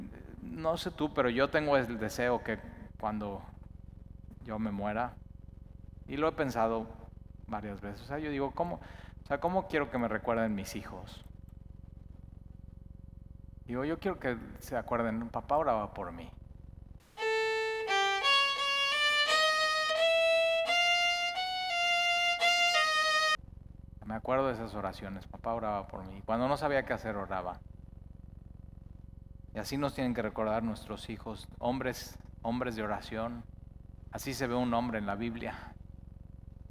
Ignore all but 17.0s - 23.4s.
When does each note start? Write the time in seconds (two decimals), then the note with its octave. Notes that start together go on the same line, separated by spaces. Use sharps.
17.18 A4
17.87 G4
18.22 C#5
18.57 C#5
18.91 D5
19.27 D#5
19.96 E5
20.66 F5
21.35 F#5
21.70 F5
22.40 F5
22.74 D#5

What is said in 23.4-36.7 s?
Me acuerdo de esas oraciones, papá oraba por mí. Cuando no sabía qué hacer, oraba. Y así nos tienen que recordar nuestros hijos, hombres, hombres de oración. Así se ve un hombre en la Biblia.